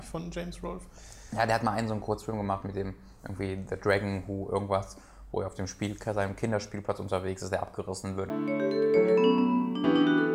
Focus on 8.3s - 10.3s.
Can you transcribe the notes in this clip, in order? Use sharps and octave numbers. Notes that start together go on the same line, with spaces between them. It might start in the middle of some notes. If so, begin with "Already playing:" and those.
Already playing: D3 A3 E4
C#5
G4
A4
A4
F#3 A3 E4 G4 C#5
A4
B3
C#4
B3
D4
E3 B3 C#4 E4 G4
D4
F#4
A4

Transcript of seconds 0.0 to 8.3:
von James Rolfe. Ja, der hat mal einen so einen Kurzfilm gemacht mit dem irgendwie The Dragon Who irgendwas, wo er auf dem Spiel, seinem Kinderspielplatz unterwegs ist, der abgerissen wird.